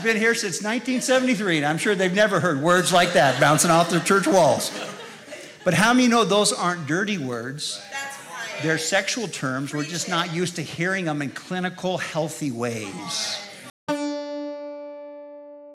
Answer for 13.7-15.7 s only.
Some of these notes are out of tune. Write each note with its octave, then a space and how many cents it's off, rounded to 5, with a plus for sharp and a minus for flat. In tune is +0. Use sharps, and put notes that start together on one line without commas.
D4 -15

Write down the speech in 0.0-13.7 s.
been here since 1973, and I'm sure they've never heard words like that bouncing off the church walls. But how many know those aren't dirty words? They're sexual terms. We're just not used to hearing them in clinical, healthy ways.